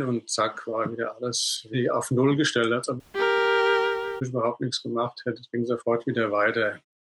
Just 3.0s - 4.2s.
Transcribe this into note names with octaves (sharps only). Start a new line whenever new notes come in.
G4 A#4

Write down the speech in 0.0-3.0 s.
und zack, war wieder alles wie auf Null gestellt, als ob